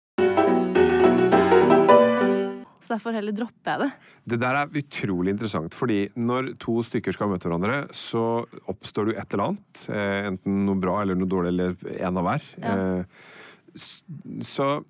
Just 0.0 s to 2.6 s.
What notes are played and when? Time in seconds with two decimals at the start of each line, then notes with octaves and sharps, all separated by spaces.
0.18 G2 F#4
0.37 E4 G4
0.47 F#3 B3
0.75 E2 F#4
0.89 F#4
1.00 F#4
1.03 B2 F#3 E4
1.18 F#4
1.32 F#2 E4 G4
1.51 F#4 A#4
1.61 E3 G3 B3
1.70 E4 G4
1.89 A#2 B4 D5
2.17 G3 B3